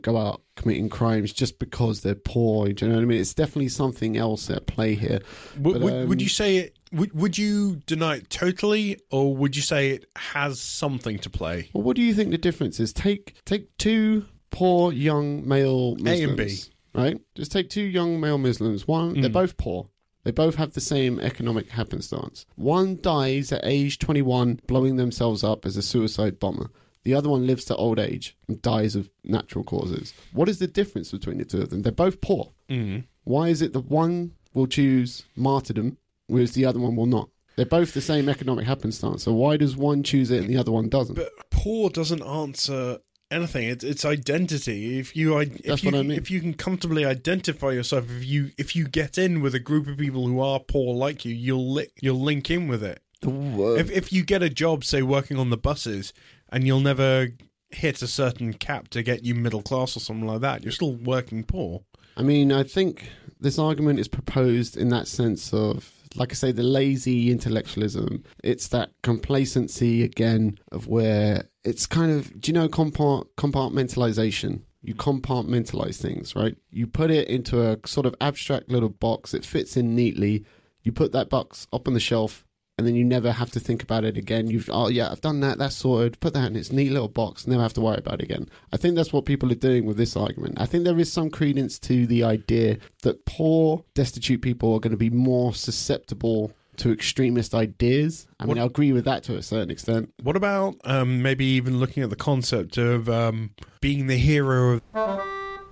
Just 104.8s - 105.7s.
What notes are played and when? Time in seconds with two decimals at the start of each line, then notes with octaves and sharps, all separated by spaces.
104.95 A3
105.06 G3
105.17 G4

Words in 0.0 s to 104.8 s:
go out committing crimes just because they're poor. Do you know what I mean? It's definitely something else at play here. Would, But, would, um, would you say it? Would, would you deny it totally, or would you say it has something to play? Well, what do you think the difference is? Take take two poor young male Muslims, A and B. right? Just take two young male Muslims. One, they're Mm. both poor. They both have the same economic happenstance. One dies at age 21, blowing themselves up as a suicide bomber. The other one lives to old age and dies of natural causes. What is the difference between the two of them? They're both poor. Mm. Why is it that one will choose martyrdom, whereas the other one will not? They're both the same economic happenstance. So why does one choose it and the other one doesn't? But poor doesn't answer anything. It's, it's identity. If you i- if That's you what I mean. if you can comfortably identify yourself, if you if you get in with a group of people who are poor like you, you'll li- you'll link in with it. If if you get a job, say working on the buses, and you'll never hit a certain cap to get you middle class or something like that, you're still working poor. I mean, I think this argument is proposed in that sense of, like I say, the lazy intellectualism. It's that complacency again of where it's kind of, do you know, compart- compartmentalization? You compartmentalize things, right? You put it into a sort of abstract little box. It fits in neatly. You put that box up on the shelf and then you never have to think about it again. You've oh yeah, I've done that. That's sorted. Put that in its neat little box. Never have to worry about it again. I think that's what people are doing with this argument. I think there is some credence to the idea that poor, destitute people are going to be more susceptible to extremist ideas. I mean, What- I agree with that to a certain extent. What about um, maybe even looking at the concept of um, being the hero of